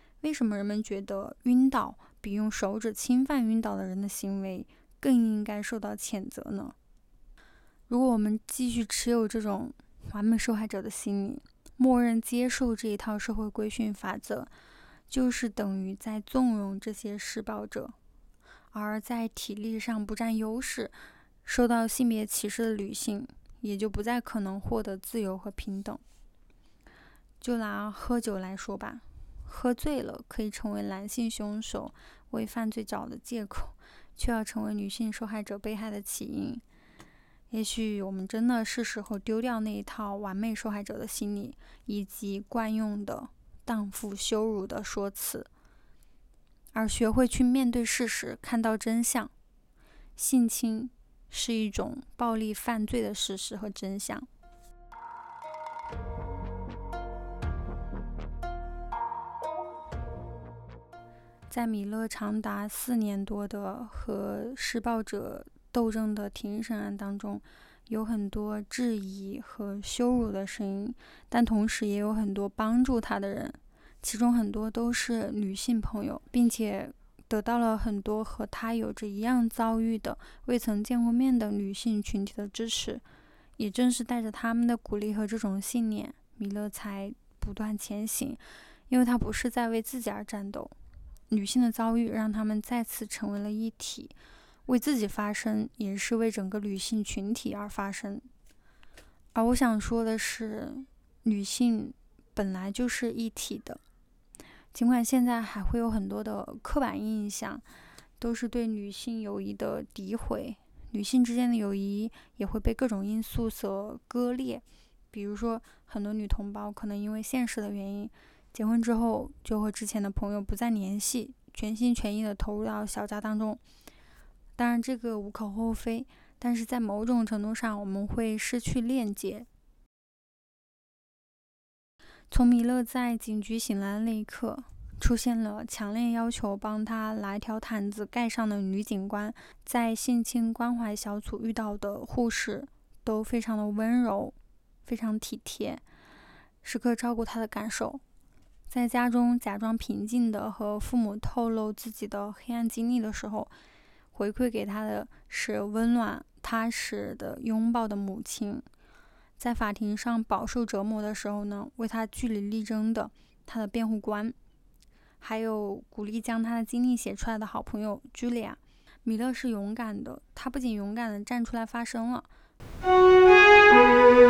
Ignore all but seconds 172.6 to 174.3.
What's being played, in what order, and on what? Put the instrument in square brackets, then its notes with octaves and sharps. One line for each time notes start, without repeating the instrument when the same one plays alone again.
[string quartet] F#4 F#5
G#4 G#5
B3 B4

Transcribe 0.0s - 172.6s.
为什么人们觉得晕倒比用手指侵犯晕倒的人的行为更应该受到谴责呢？如果我们继续持有这种完美受害者的心理，默认接受这一套社会规训法则。就是等于在纵容这些施暴者，而在体力上不占优势、受到性别歧视的女性，也就不再可能获得自由和平等。就拿喝酒来说吧，喝醉了可以成为男性凶手为犯罪找的借口，却要成为女性受害者被害的起因。也许我们真的是时候丢掉那一套完美受害者的心理，以及惯用的。荡妇羞辱的说辞，而学会去面对事实，看到真相。性侵是一种暴力犯罪的事实和真相。在米勒长达四年多的和施暴者斗争的庭审案当中。有很多质疑和羞辱的声音，但同时也有很多帮助他的人，其中很多都是女性朋友，并且得到了很多和他有着一样遭遇的未曾见过面的女性群体的支持。也正是带着他们的鼓励和这种信念，米勒才不断前行，因为他不是在为自己而战斗。女性的遭遇让他们再次成为了一体。为自己发声，也是为整个女性群体而发声。而我想说的是，女性本来就是一体的。尽管现在还会有很多的刻板印象，都是对女性友谊的诋毁，女性之间的友谊也会被各种因素所割裂。比如说，很多女同胞可能因为现实的原因，结婚之后就和之前的朋友不再联系，全心全意的投入到小家当中。当然，这个无可厚非，但是在某种程度上，我们会失去链接。从米勒在警局醒来的那一刻，出现了强烈要求帮他拿一条毯子盖上的女警官，在性侵关怀小组遇到的护士都非常的温柔，非常体贴，时刻照顾他的感受。在家中假装平静的和父母透露自己的黑暗经历的时候，回馈给他的是温暖踏实的拥抱的母亲；在法庭上饱受折磨的时候呢，为他据理力争的他的辩护官，还有鼓励将他的经历写出来的好朋友茱莉亚。米勒是勇敢的，他不仅勇敢的站出来发声了，